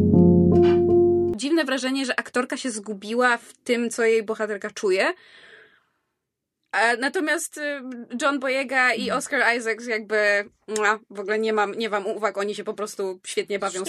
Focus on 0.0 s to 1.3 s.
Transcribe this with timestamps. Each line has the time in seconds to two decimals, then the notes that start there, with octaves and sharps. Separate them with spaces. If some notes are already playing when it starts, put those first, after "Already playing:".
Already playing: F#1 F3 G#3
0.13 F3
0.52 F4
0.89 F4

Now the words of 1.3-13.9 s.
dziwne wrażenie, że aktorka się zgubiła w tym, co jej bohaterka czuje. E, Natomiast y, John Boyega i Oscar Isaacs jakby mua, w ogóle nie mam, nie mam uwag, oni się po prostu świetnie bawią Nie,